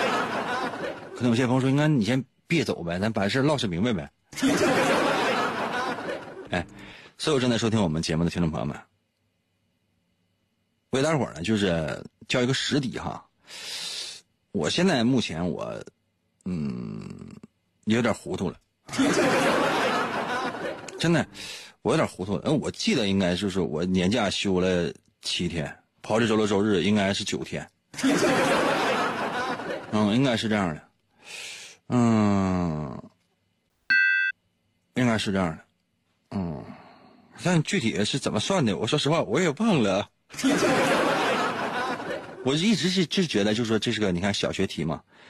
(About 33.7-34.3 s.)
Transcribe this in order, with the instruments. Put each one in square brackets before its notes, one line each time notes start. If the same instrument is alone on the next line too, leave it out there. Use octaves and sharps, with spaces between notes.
[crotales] F#6 B6 E7 [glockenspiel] G6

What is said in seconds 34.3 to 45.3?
应该是这样的。嗯，但具体是怎么算的？我说实话，我也忘了。我一直是就觉得，就是说这是个你看小学题嘛，